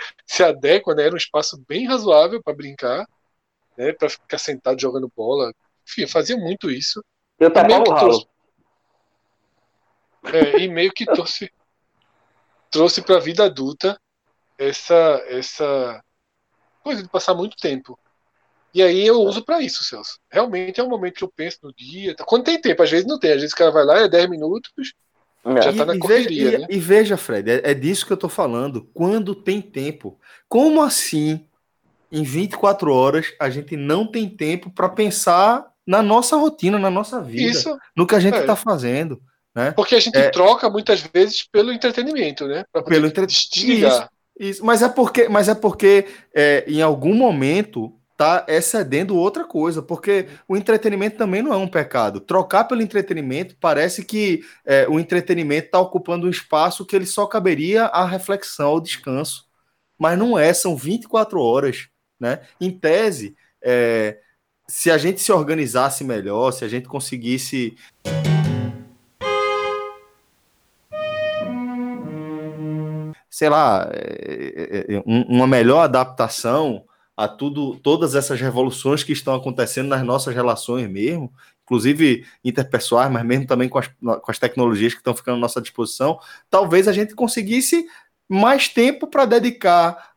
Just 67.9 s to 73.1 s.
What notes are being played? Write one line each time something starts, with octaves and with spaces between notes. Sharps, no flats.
A2 D#3 F#3 B4 C#5
D#3 G3 A3 E4 F#4 G4
G#2 B2 C#4
G#4 C5
D#5
B3
D#3
D#3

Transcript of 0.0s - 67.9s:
se adequa, né? Era um espaço bem razoável para brincar, né? Para ficar sentado jogando bola. Enfim, eu fazia muito isso. Eu E que o ralo. trouxe- É, e meio que trouxe trouxe para a vida adulta essa essa coisa de passar muito tempo. E aí eu uso para isso, Celso. Realmente é um momento que eu penso no dia. Quando tem tempo, às vezes não tem. Às vezes o cara vai lá, é 10 minutos, É. Já tá na e, correria, veja, né? e, e veja, Fred, é, é disso que eu tô falando. Quando tem tempo. Como assim, em 24 horas, a gente não tem tempo para pensar na nossa rotina, na nossa vida, isso, no que a gente É. está fazendo, né? porque a gente É. troca muitas vezes pelo entretenimento, né? Pelo entre- desligar. Isso, mas é porque, mas é porque é, em algum momento tá excedendo outra coisa, porque o entretenimento também não é um pecado. Trocar pelo entretenimento parece que é, o entretenimento está ocupando um espaço que ele só caberia à reflexão, ao descanso. Mas não é, são 24 horas, né? Em tese, é, se a gente se organizasse melhor, se a gente conseguisse,